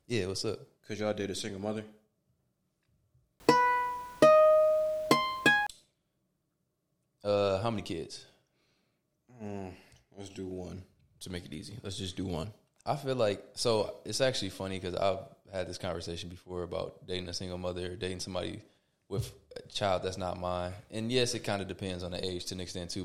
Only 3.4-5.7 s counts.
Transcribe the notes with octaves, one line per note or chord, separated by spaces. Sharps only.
B4
D#5
C6
G#5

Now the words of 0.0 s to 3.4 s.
yeah. What's up? Cause y'all date a single mother?